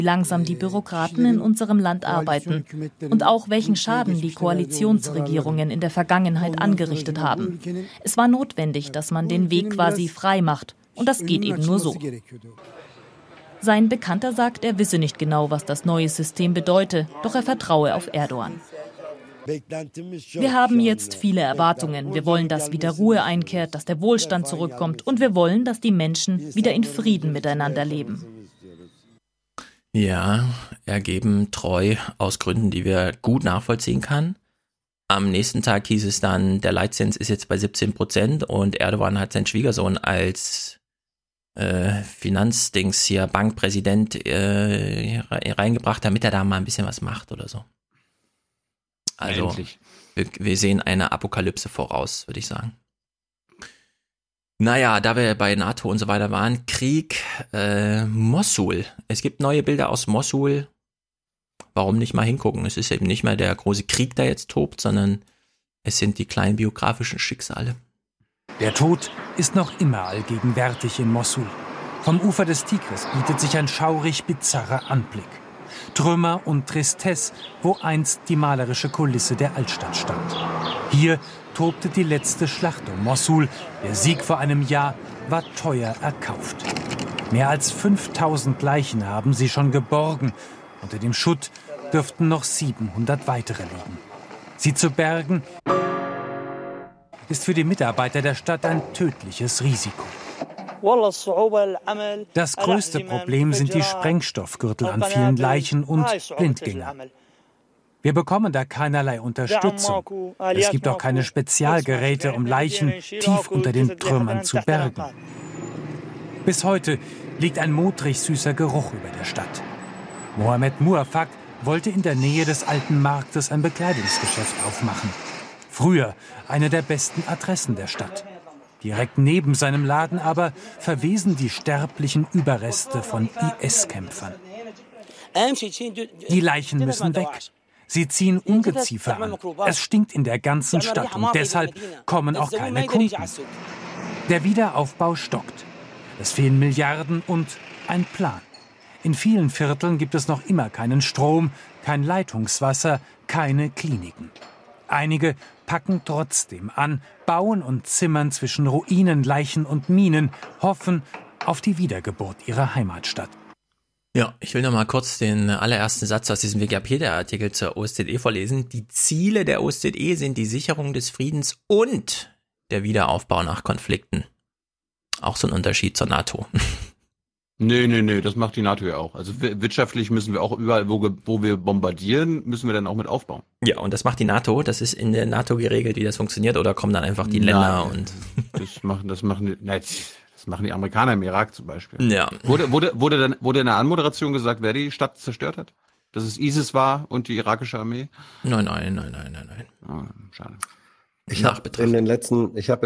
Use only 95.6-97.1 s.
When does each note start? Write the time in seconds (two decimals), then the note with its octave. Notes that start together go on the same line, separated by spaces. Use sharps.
95.66 A#1 C#3 E3 F#3 C#5 D6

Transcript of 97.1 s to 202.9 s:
ist für die Mitarbeiter der Stadt ein tödliches Risiko. Das größte Problem sind die Sprengstoffgürtel an vielen Leichen und Blindgänger. Wir bekommen da keinerlei Unterstützung. Es gibt auch keine Spezialgeräte, um Leichen tief unter den Trümmern zu bergen. Bis heute liegt ein modrig süßer Geruch über der Stadt. Mohamed Muafak wollte in der Nähe des alten Marktes ein Bekleidungsgeschäft aufmachen. Früher eine der besten Adressen der Stadt. Direkt neben seinem Laden aber verwesen die sterblichen Überreste von IS-Kämpfern. Die Leichen müssen weg. Sie ziehen Ungeziefer an. Es stinkt in der ganzen Stadt und deshalb kommen auch keine Kunden. Der Wiederaufbau stockt. Es fehlen Milliarden und ein Plan. In vielen Vierteln gibt es noch immer keinen Strom, kein Leitungswasser, keine Kliniken. Einige packen trotzdem an, bauen und zimmern zwischen Ruinen, Leichen und Minen, hoffen auf die Wiedergeburt ihrer Heimatstadt. Ja, ich will noch mal kurz den allerersten Satz aus diesem Wikipedia-Artikel zur OSZE vorlesen. Die Ziele der OSZE sind die Sicherung des Friedens und der Wiederaufbau nach Konflikten. Auch so ein Unterschied zur NATO. Nee, nee, nee, das macht die NATO ja auch. Also wir- wirtschaftlich müssen wir auch überall, wo, wo wir bombardieren, müssen wir dann auch mit aufbauen. Ja, und das macht die NATO. Das ist in der NATO geregelt, wie das funktioniert, oder kommen dann einfach die Nein. Länder und. Das machen, das machen die, nein, das machen die Amerikaner im Irak zum Beispiel. Ja. Wurde, wurde, wurde dann, wurde in der Anmoderation gesagt, wer die Stadt zerstört hat? Dass es ISIS war und die irakische Armee? Nein, nein, nein, nein, nein, nein. Oh, schade. Ich habe in den letzten, ich habe